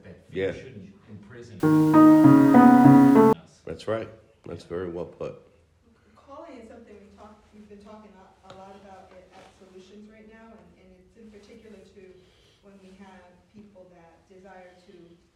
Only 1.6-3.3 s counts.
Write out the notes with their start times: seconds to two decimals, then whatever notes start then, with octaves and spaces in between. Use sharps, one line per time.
1.63 D#3
1.94 D#4
2.24 C#3
2.54 B3
2.84 C#3
3.15 A3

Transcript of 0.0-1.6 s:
that fear Yeah. shouldn't imprison